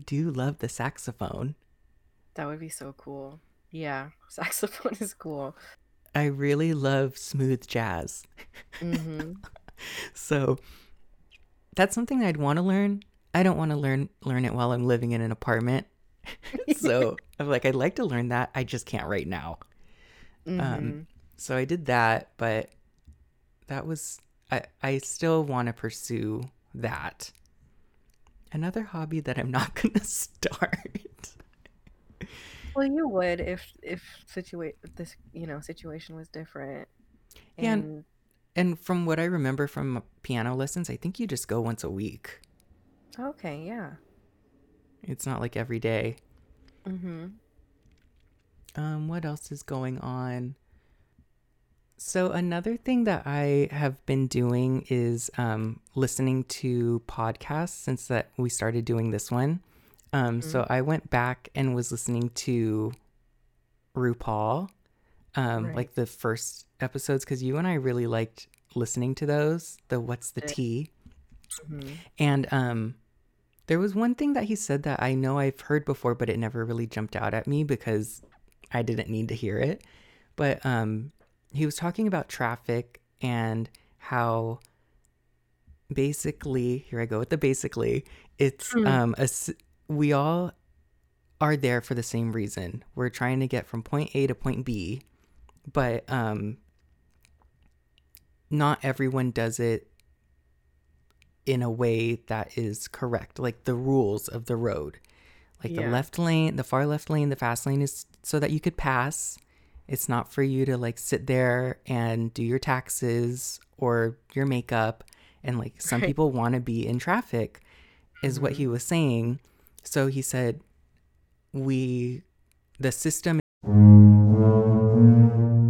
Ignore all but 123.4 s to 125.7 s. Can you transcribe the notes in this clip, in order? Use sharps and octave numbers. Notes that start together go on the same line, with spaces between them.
G#2
A2
A#2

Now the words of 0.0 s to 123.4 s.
do love the saxophone. That would be so cool. Yeah, saxophone is cool. I really love smooth jazz." Mm-hmm. So that's something I'd want to learn. I don't want to learn learn it while I'm living in an apartment. so I'm like, I'd like to learn that. I just can't right now. mm-hmm. Um, so I did that, but that was I. I still want to pursue that. Another hobby that I'm not gonna start. well, you would if if situa- if this you know situation was different. Yeah, and- And And from what I remember from piano lessons, I think you just go once a week. okay, yeah. It's not like every day. Mm-hmm. Um, what else is going on? So another thing that I have been doing is um, listening to podcasts since that we started doing this one. Um, So I went back and was listening to RuPaul, um, Right. like the first episodes, because you and I really liked listening to those. The What's the Tea? Mm-hmm. And um, there was one thing that he said that I know I've heard before, but it never really jumped out at me because I didn't need to hear it. But um, he was talking about traffic and how basically, here I go with the basically, it's um, a, we all are there for the same reason. We're trying to get from point A to point B, but um, not everyone does it in a way that is correct, like the rules of the road. Like the left lane, the far left lane, the fast lane is so that you could pass. It's not for you to like sit there and do your taxes or your makeup. And like some Right. people want to be in traffic, is what he was saying. So he said, we, the system